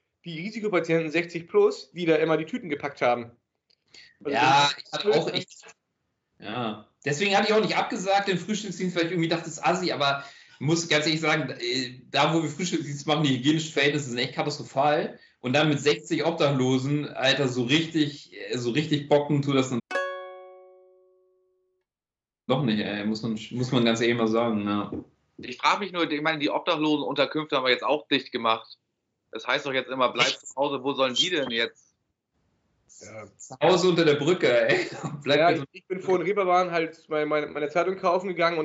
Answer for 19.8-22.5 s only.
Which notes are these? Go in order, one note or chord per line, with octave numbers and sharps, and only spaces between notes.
F#4 C#5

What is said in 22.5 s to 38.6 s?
doch nicht, ey. Muss man, muss man ganz ehrlich mal sagen, ja. ich frage mich nur, ich meine, die Obdachlosenunterkünfte haben wir jetzt auch dicht gemacht. Das heißt doch jetzt immer, bleib zu Hause, wo sollen die denn jetzt? Ja. Zu Hause unter der Brücke, ey. Ja, ich, ich bin vor in Reeperbahn halt meine, meine, meine Zeitung kaufen gegangen und